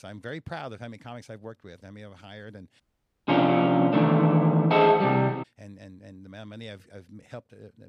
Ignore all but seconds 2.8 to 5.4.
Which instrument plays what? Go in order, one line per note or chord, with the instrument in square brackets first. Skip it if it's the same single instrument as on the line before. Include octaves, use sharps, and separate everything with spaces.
[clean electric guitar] C3 F3 C#4 D4 F4
D#3 E3 A3 D4
G#4 C5 D#5 E5 F#5 A5
C3 G3